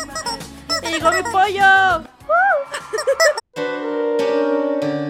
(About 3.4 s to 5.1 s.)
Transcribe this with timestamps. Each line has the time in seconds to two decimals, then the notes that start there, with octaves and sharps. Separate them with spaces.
3.56 D4 F#4 B4 C5
3.81 A#4
4.19 C#4 D4 G4
4.82 D3 G4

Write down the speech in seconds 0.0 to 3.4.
llegó mi pollo.